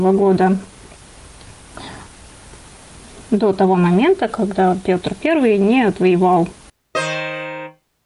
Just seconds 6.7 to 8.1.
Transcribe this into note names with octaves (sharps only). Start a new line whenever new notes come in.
D#3 C5 D#5